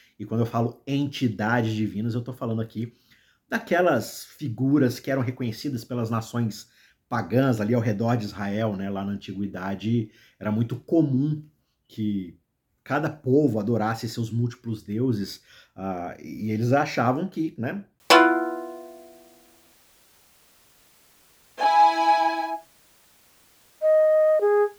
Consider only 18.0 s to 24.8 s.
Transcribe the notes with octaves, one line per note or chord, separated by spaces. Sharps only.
B3 E4 F4
E4 G#5
D#5
G#4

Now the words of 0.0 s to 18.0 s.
E quando eu falo entidades divinas, eu estou falando aqui daquelas figuras que eram reconhecidas pelas nações pagãs ali ao redor de Israel, né, lá na antiguidade, era muito comum que cada povo adorasse seus múltiplos deuses. Uh, e eles achavam que, né,